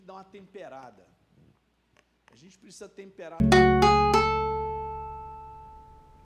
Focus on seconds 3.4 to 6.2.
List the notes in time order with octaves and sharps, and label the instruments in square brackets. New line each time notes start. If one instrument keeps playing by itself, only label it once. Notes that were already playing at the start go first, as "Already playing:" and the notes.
Already playing: [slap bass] C#2 C#3 F#3 A3
[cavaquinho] F#4
G#4
A4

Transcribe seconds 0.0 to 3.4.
dar uma temperada. A gente precisa temperar